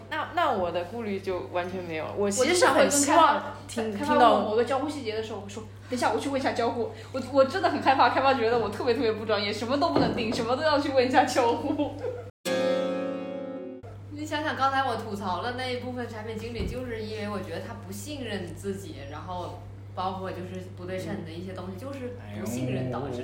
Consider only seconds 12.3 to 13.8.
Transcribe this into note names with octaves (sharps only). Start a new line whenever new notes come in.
F#2 A2 C4 C#4 F#4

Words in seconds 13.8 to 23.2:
你想想，刚才我吐槽了那一部分产品经理，就是因为我觉得他不信任自己，然后包括就是不对称的一些东西，就是哎不信任导致。